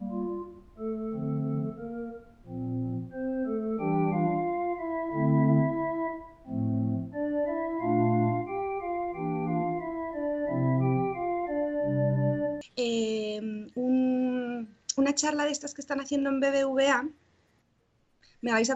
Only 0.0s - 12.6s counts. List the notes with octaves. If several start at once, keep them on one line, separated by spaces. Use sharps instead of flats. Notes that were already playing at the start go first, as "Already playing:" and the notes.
Already playing: G3 A#3
F4
A3 A4
D3 F3 C4
A#3 A#4
A#2 F3 C4
C4 C5
A3 A4
E3 G3 D4 G4 G5
F4 F5
E4 E5
D3 A3 C4 E4 E5
E4 E5
A2 F3 A3 C4
D4 D5
E4 E5
A#2 A3 D4 F4 F5
G4 G5
F4 F5
E3 A#3 D4 G4 G5
F4 F5
E4 E5
D4 D5
C3 F3 C4 E4 E5
G4 G5
F4 F5
D4 D5
C3 G3 D4
D4 D5